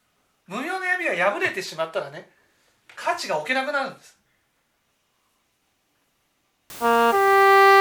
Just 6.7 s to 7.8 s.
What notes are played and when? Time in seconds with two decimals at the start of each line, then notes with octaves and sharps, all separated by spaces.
6.82 A#3
7.13 G4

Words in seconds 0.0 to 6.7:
無明の闇が破れてしまったらね価値が置けなくなるんです